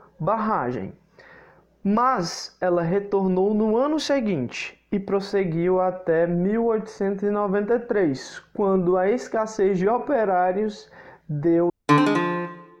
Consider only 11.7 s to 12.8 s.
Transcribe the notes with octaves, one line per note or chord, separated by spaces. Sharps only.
D3
C4
G#3
F3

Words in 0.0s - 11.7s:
barragem. Mas ela retornou no ano seguinte e prosseguiu até 1893, quando a escassez de operários deu